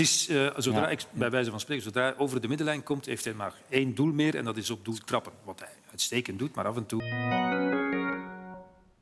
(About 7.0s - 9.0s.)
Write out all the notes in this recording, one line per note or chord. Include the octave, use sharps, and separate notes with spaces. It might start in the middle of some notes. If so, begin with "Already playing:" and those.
Already playing: A#2 D#5
B3
F#3 F#5
C#4 B4
C#4 G#4
F#3 A#4
F#3